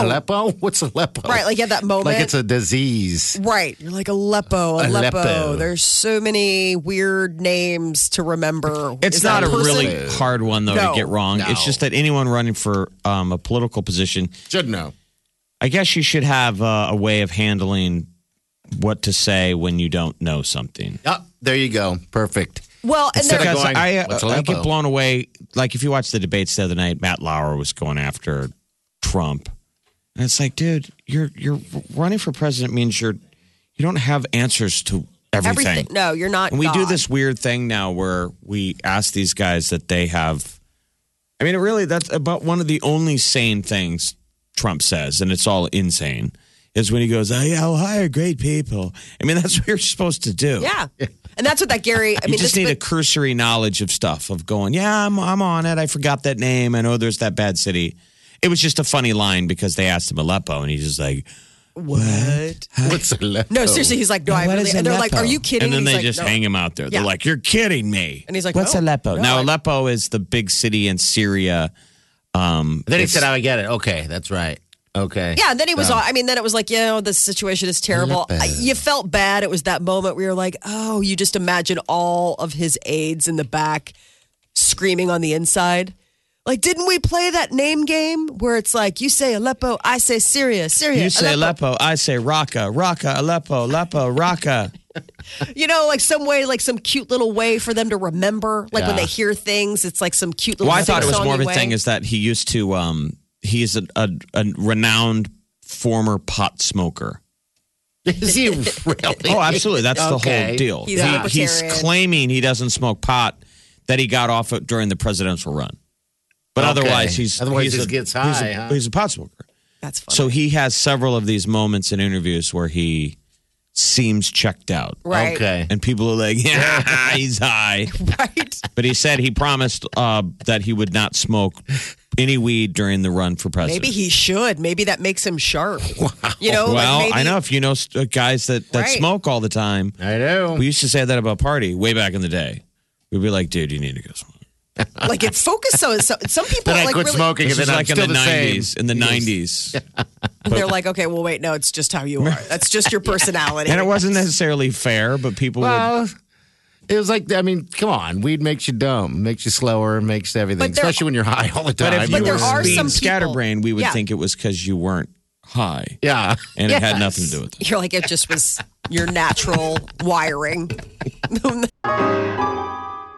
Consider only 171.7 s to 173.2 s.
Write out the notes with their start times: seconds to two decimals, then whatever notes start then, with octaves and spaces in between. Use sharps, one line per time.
171.84 A#2 G#4 D#5 C#6
171.97 F#1 G#2 C#4 G4 D#5 D#6
172.38 F2 G4 G#5 B5 D6
172.57 G5